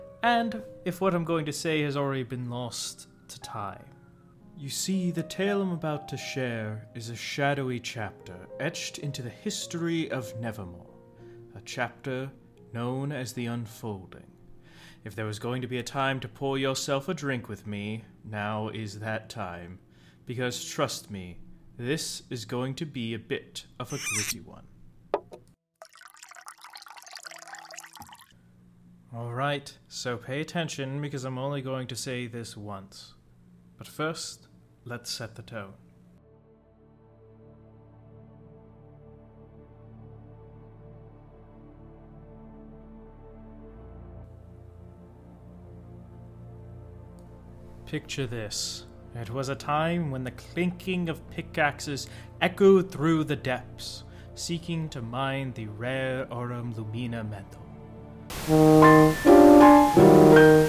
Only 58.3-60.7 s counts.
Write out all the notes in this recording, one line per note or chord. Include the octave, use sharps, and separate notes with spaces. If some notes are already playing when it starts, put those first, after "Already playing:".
D#3
C6 A6
C#4 D4 F4 G4
G#5 A5 C6
D#3 F#3 G3 F4
A#4 G6